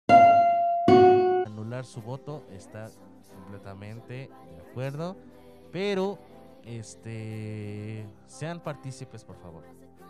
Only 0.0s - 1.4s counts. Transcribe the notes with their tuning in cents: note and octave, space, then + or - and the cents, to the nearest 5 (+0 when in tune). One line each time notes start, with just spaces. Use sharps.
F5 -20
F#4 -15